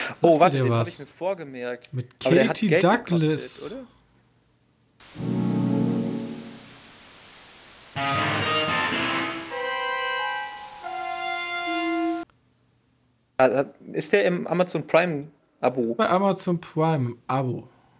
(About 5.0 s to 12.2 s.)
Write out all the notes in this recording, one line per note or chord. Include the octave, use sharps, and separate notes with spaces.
B2 D#3 F#3 A3 A#3 C#4
C#3
G#2 D3
A#4 D#5
C4 A4
C4 E4
B4 C5 G5 B5
G#5
F4 F5 F#5
E4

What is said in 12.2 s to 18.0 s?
Also, ist der im Amazon Prime Abo? Bei Amazon Prime im Abo.